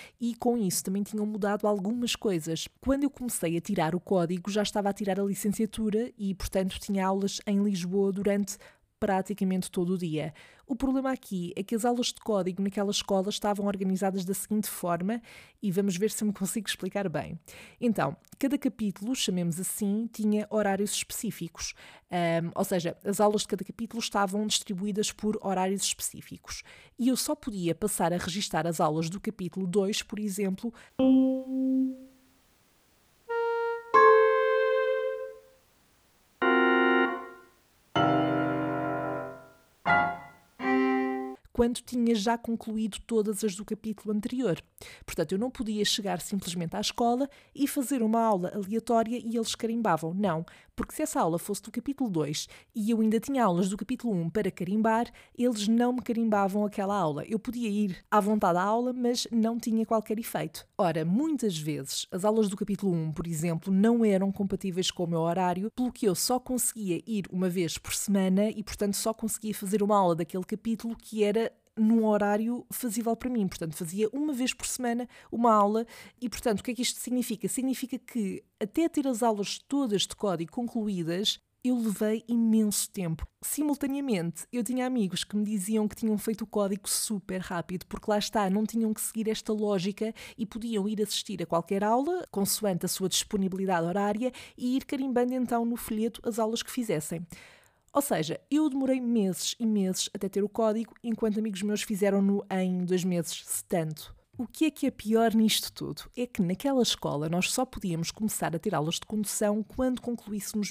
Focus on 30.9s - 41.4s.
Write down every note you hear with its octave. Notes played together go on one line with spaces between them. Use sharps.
C4
A#4
A4 C5 C6 C#6 G#6
C4 F4 F#4 A#4
F1 C3 D#3 F5 E6 F#7
G1 F2 F5 G#5 F6 B6
C4 G4